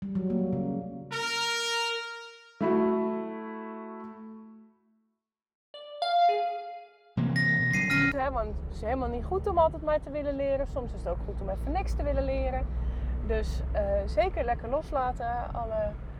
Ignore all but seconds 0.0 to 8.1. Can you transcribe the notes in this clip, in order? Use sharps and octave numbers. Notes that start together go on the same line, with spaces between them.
G3
F#3
A#3
C#3
A#4
A3 E4 F#4
D5
F5
G#4
C3 E3 A#3
A#6
B2
D3 F#3 G3 C7 D#7
A#1 C#4 F6 A#6 D#7